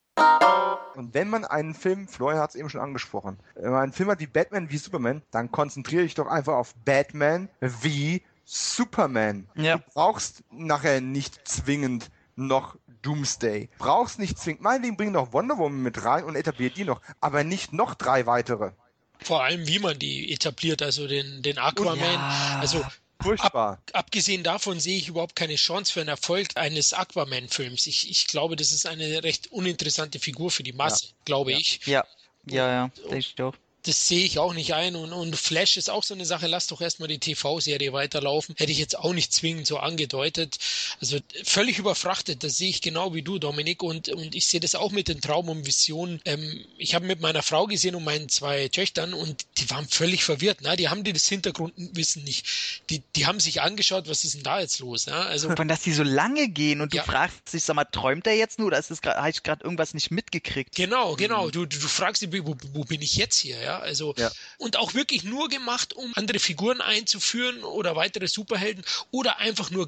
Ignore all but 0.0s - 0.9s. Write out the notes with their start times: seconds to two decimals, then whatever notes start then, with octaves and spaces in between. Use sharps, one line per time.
0.17 C4 D#4 A#4
0.41 F#3 G3 C5 F5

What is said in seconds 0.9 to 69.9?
Und wenn man einen Film, Florian hat es eben schon angesprochen, wenn man einen Film hat wie Batman wie Superman, dann konzentriere dich doch einfach auf Batman wie Superman. Ja. Du brauchst nachher nicht zwingend noch Doomsday. Brauchst nicht zwingend. Meinetwegen bring noch Wonder Woman mit rein und etabliert die noch, aber nicht noch drei weitere. Vor allem, wie man die etabliert, also den, den Aquaman. Ja. Also Furchtbar. Ab, abgesehen davon sehe ich überhaupt keine Chance für einen Erfolg eines Aquaman-Films. Ich, ich glaube, das ist eine recht uninteressante Figur für die Masse, ja. glaube ja. ich. Ja, ja, ja, denke ich doch das sehe ich auch nicht ein. Und, und Flash ist auch so eine Sache, lass doch erstmal die TV-Serie weiterlaufen. Hätte ich jetzt auch nicht zwingend so angedeutet. Also völlig überfrachtet, das sehe ich genau wie du, Dominik. Und, und ich sehe das auch mit den Traum und Visionen. Ähm, ich habe mit meiner Frau gesehen und meinen zwei Töchtern und die waren völlig verwirrt. Na? Die haben die das Hintergrundwissen nicht. Die, die haben sich angeschaut, was ist denn da jetzt los? Na? Also, Von dass die so lange gehen und du ja. fragst dich, sag mal, träumt er jetzt nur oder ist das grad, habe ich gerade irgendwas nicht mitgekriegt? Genau, genau. Du, du, du fragst dich, wo, wo bin ich jetzt hier? Ja? Ja. Also Ja. und auch wirklich nur gemacht, um andere Figuren einzuführen oder weitere Superhelden oder einfach nur